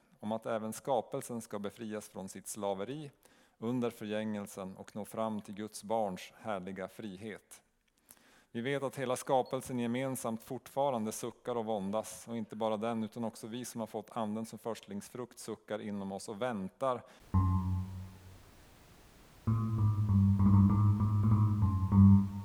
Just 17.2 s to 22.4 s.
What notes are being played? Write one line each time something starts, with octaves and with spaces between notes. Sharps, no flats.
F#2
A2
G#2
G2
G2
G#2
G2
G#2
G#2
A2
G#2
F#2
G2